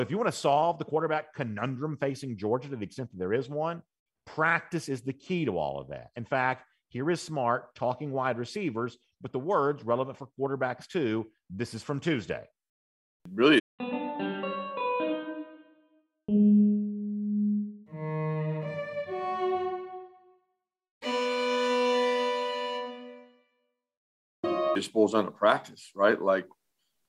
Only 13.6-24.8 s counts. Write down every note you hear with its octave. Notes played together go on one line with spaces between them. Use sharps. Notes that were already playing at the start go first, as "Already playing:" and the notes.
B3
D4
G3
C#5
B4
D#4
G#3
D#3
D5
F#4
B3 D5
F4 C#5 D#5